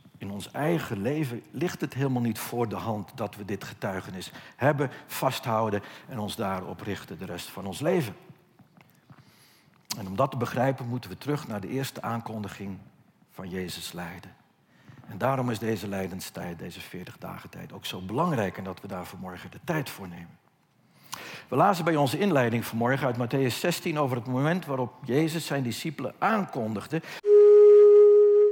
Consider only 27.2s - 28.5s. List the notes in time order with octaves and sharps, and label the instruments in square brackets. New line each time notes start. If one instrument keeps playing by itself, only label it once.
[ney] G#4